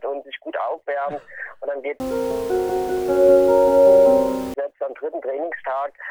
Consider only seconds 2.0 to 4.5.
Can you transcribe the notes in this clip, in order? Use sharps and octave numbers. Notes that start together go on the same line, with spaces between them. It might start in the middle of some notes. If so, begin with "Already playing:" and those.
Already playing: C4 F4 C5
A#4
A3
F#4
F#4
F#4
C#4
C#4
A#4
C#4
G3
C4
C4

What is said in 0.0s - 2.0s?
und sich gut aufwärmt. Und dann geht